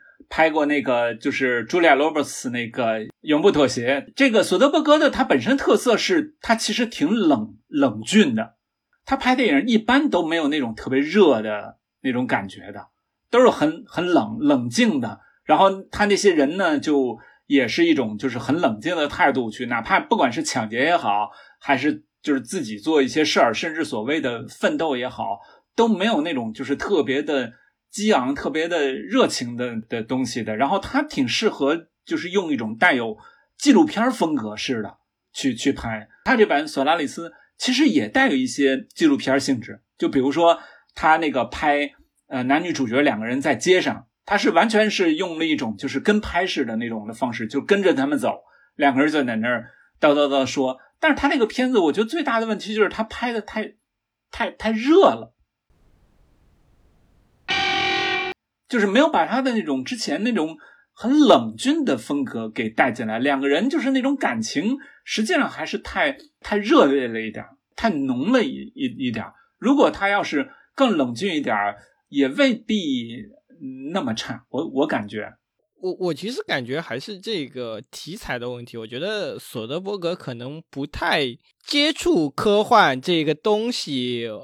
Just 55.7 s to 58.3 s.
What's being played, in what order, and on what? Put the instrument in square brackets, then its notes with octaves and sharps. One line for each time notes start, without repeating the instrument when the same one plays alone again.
[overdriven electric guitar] F#4 G5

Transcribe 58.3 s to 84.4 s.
就是没有把他的那种之前那种很冷峻的风格给带进来。两个人就是那种感情，实际上还是太太热烈了一点，太浓了一一一点。如果他要是更冷峻一点，也未必那么差。我我感觉。我我其实感觉还是这个题材的问题。我觉得索德伯格可能不太接触科幻这个东西，